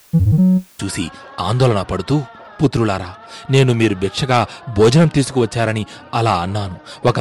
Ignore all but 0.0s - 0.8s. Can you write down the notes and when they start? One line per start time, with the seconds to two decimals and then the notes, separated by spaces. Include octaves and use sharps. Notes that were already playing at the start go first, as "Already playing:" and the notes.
0.13 E3
0.19 F#2
0.25 G#2
0.32 D#3
0.38 F#3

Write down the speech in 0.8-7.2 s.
చూసి ఆందోళన పడుతూ పుత్రులారా నేను మీరు భిక్షగా భోజనం తీసుకువచ్చారని అలా అన్నాను. ఒక